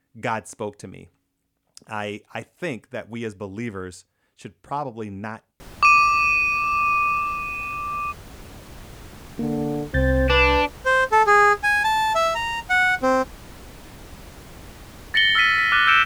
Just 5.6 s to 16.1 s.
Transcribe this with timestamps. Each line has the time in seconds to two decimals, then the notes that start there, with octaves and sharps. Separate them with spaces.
5.83 D6 D#7
9.39 D3 A#3
9.94 C2 C4 G6 A6
10.30 D4 B4
10.85 C5
11.12 A4
11.27 G#4
11.63 G#5
11.84 A5
12.15 E5
12.35 A#5
12.70 F#5
13.03 C4
15.14 A6 A#6 C#7 F#7 G7
15.35 E6 F6 A6 B6 D#7
15.58 B6
15.72 D6 F6 F#6 A6 D#7
15.87 E6 G6 C#7 D7 E7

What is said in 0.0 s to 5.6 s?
God spoke to me, I, I think that we as believers should probably not